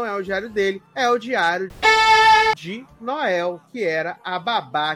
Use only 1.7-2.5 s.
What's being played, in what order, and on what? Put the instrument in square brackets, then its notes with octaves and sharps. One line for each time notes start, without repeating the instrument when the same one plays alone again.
[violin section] A4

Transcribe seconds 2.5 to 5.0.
de Noel, que era a babá